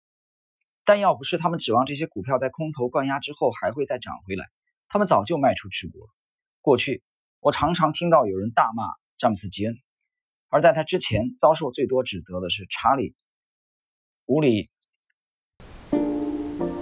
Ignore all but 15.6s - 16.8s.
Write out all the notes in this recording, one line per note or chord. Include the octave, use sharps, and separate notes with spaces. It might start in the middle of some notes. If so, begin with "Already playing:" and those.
F2 D#3 A#3 D4 F4 G#4
F3 C4 F4 A#4 D5